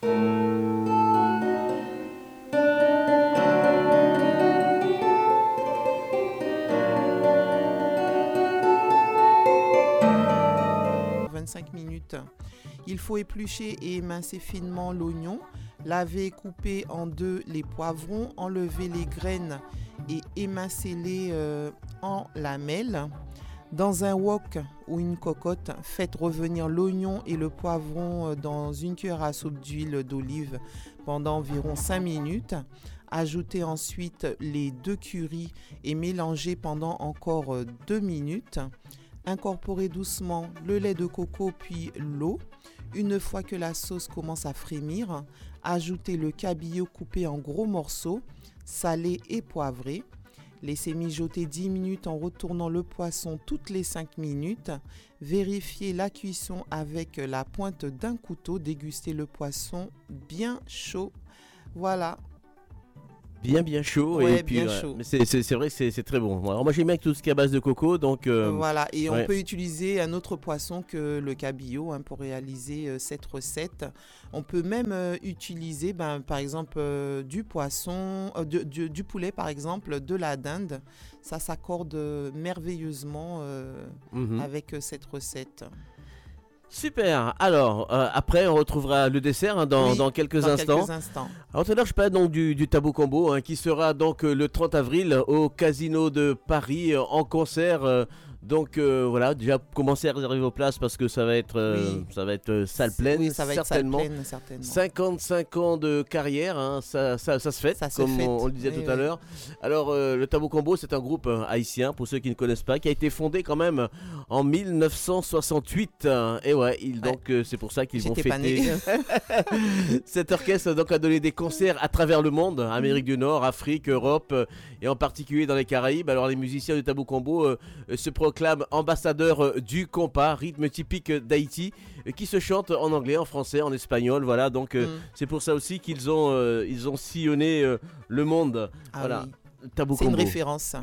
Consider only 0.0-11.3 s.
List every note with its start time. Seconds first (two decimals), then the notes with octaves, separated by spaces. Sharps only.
0.02 A2 A3 A#4
0.86 A4
1.14 F#4
1.41 D#4
1.69 C4
2.53 D4
2.80 D#4
3.07 D4
3.35 D2 D3 F#3 C4
3.64 D4
3.92 D#4
4.14 D4
4.19 D#4
4.39 F#4
4.60 F#4
4.81 G4
5.02 A4
5.30 C5
5.58 C5
5.66 D5
5.75 C5
5.85 C5
6.13 G4
6.40 D#4
6.68 A#2 F#3 A#3 D4
6.96 D4
7.23 D4
7.52 D#4
7.80 D4
7.97 F#4
8.07 D#4
8.35 F#4
8.63 A4
8.90 A4
9.18 F#4
9.46 C5
9.74 D5
10.01 G2 D#3 A3 D#5
10.29 D5
10.57 D#5
10.85 C5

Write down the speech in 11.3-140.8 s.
25 minutes. Il faut éplucher et émincer finement l'oignon, laver et couper en deux les poivrons, enlever les graines et émincer-les en lamelles. Dans un wok ou une cocotte, faites revenir l'oignon et le poivron euh, dans une cuillère à soupe d'huile d'olive pendant environ 5 minutes. Ajoutez ensuite les deux currys et mélangez pendant encore 2 minutes. Incorporez doucement le lait de coco puis l'eau. Une fois que la sauce commence à frémir, ajoutez le cabillaud coupé en gros morceaux, salé et poivré. Laissez mijoter 10 minutes en retournant le poisson toutes les 5 minutes. Vérifiez la cuisson avec la pointe d'un couteau. Dégustez le poisson bien chaud. Voilà. Bien bien chaud Ouais, et puis bien ouais, chaud. mais c'est c'est- c'est vrai que c'est c'est très bon. Alors moi j'aime bien tout ce qui est à base de coco donc euh, Voilà, et ouais. on peut utiliser un autre poisson que le cabillaud hein, pour réaliser euh, cette recette. On peut même euh, utiliser, ben, par exemple, du poisson, du, poulet, par exemple, de la dinde. Ça s'accorde merveilleusement Mhm. avec cette recette. Super. Alors euh, après on retrouvera le dessert hein, dans, Oui, dans quelques dans instants. quelques instants. Alors tout à l'heure je parlais donc du, du tabou combo hein, qui sera donc euh, le 30 avril au Casino de Paris euh, en concert. euh, donc euh, voilà, déjà commencez à réserver vos places parce que ça va être euh, Oui. ça va être euh, salle pleine Oui, ça va être salle certainement. pleine, certainement. 55 ans de carrière, hein, ça, ça, ça se fait, Ça comme on, on le disait oui, tout à l'heure. Alors euh, le Tabou Combo, c'est un groupe haïtien, pour ceux qui ne connaissent pas, qui a été fondé quand même en 1968. hein. et ouais, il, donc c'est pour ça qu'ils vont fêter. Cet orchestre donc a donné des concerts à travers le monde, Amérique du Nord, Afrique, Europe et en particulier dans les Caraïbes. Alors les musiciens du Tabou Combo se proclament ambassadeurs euh, du compas, rythme typique d'Haïti, euh, qui se chante en anglais, en français, en espagnol. Voilà, donc euh, Mm. c'est pour ça aussi qu'ils ont ils ont sillonné le monde. Ah voilà. oui. C'est une référence.